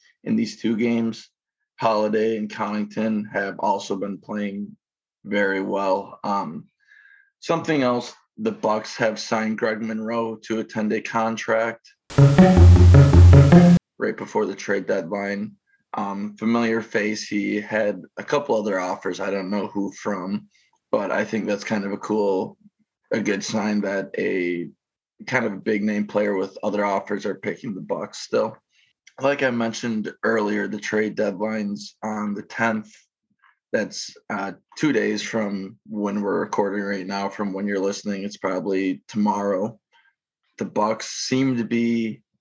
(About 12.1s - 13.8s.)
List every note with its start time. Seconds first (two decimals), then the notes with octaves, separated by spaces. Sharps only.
12.18 C#3
12.38 F#3
12.57 F2
12.76 F2
12.94 C#3
13.13 F2
13.33 C#3
13.52 F3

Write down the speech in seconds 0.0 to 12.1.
in these two games. Holiday and Connaughton have also been playing very well. Um, something else, the Bucks have signed Greg Monroe to a 10 day contract